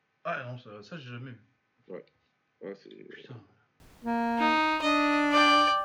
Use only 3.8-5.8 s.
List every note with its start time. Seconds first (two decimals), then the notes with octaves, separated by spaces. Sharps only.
4.04 A#3
4.38 D#4
4.82 D4 D#5
5.31 D5 G5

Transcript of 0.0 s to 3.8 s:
Ah non, ça, ça, j'ai jamais vu. Ouais, c'est. Putain.